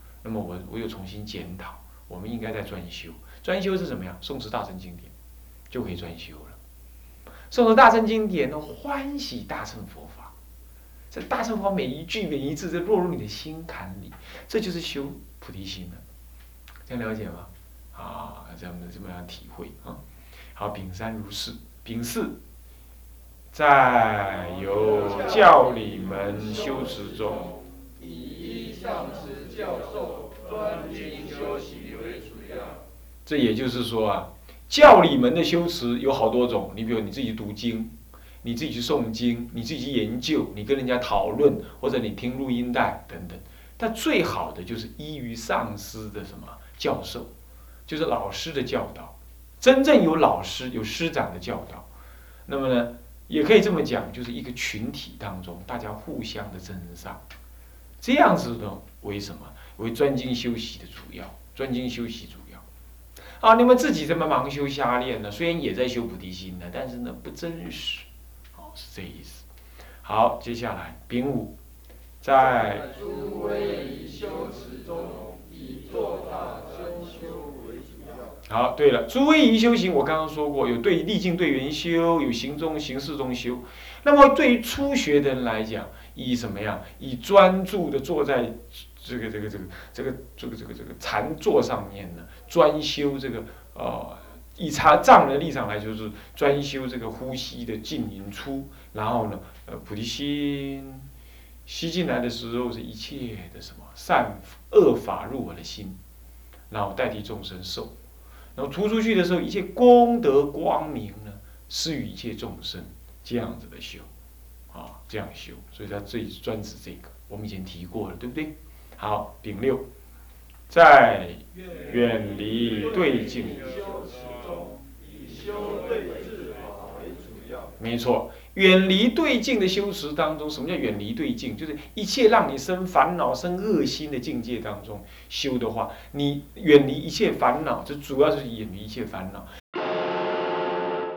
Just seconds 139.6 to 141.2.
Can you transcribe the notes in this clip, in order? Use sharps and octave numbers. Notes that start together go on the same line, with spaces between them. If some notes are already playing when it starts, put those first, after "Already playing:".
F4 F#4 A4 A#4 C5 D#5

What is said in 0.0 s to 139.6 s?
那么我我又重新检讨，我们应该在专修。专修是什么呀？诵持大乘经典。就可以专修了。诵读大乘经典呢，欢喜大乘佛法。这大乘佛法每一句每一字都落入你的心坎里，这就是修菩提心了。这样了解吗？啊，这样的这么样体会啊。好，丙三如是，丙四，在有教理门修持中，以一上师教授专精修习为主要。这也就是说啊。教理门的修持有好多种，你比如你自己读经，你自己去诵经，你自己去研究，你跟人家讨论，或者你听录音带等等。但最好的就是依于上师的什么教授，就是老师的教导，真正有老师有师长的教导。那么呢，也可以这么讲，就是一个群体当中大家互相的增上，这样子的为什么为专精修习的主要，专精修习主要。啊，你们自己这么盲修瞎练呢？虽然也在修菩提心呢，但是呢不真实，哦，是这意思。好，接下来丙午，在诸位修持中，以做大真修。好，对了，诸威仪修行我刚刚说过，有对立境对缘修，有行中行事中修。那么对于初学的人来讲，以什么样？以专注的坐在。这个这个这个这个这个这个这个禅坐上面呢，专修这个呃，以禅藏的立场来，就是专修这个呼吸的进引出，然后呢，呃，菩提心吸进来的时候，是一切的什么善恶法入我的心，然后代替众生受，然后出出去的时候，一切功德光明呢，施与一切众生，这样子的修，啊，这样修，所以他最专指这个。我们以前提过了，对不对？好，丙六，在远离对境。没错，远离对境的修持当中，什么叫远离对境？就是一切让你生烦恼、生恶心的境界当中修的话，你远离一切烦恼，这主要是远离一切烦恼。